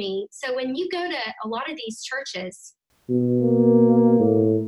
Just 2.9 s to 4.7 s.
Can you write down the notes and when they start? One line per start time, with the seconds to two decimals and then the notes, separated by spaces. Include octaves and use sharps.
3.09 B2
3.42 A#3
4.19 A2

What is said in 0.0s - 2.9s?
me. So when you go to a lot of these churches,